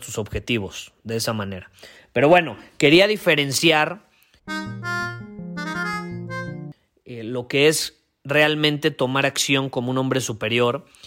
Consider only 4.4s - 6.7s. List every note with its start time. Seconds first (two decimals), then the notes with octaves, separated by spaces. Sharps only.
4.47 G3 D#4
4.66 A#2
4.84 G3 F4
5.02 A#2
5.20 G#3
5.39 F3
5.57 G#3 D4
5.66 D#4
5.75 F3 F4
5.84 G#4
5.93 F3
6.11 A#2
6.29 F3 C5
6.47 D3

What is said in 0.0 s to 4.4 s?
tus objetivos de esa manera. Pero bueno, quería diferenciar